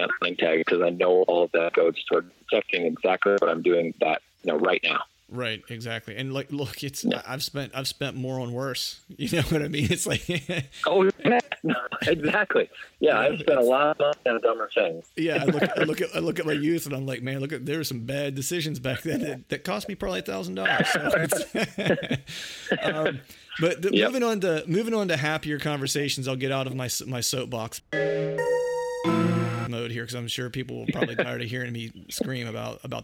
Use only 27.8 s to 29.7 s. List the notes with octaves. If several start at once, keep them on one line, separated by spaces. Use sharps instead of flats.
D#3 G#4 C#5 D5 B6
B4 A#5 A#6
A#2 F3 A3 E4 E6